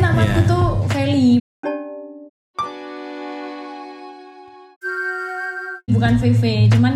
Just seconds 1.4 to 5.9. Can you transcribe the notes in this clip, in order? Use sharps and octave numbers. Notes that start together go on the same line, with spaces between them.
C#4 D4 G4 D5 A5
B3 D4 F#4 G#5 D6
F#4 F6 G6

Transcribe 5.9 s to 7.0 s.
bukan VV. Cuman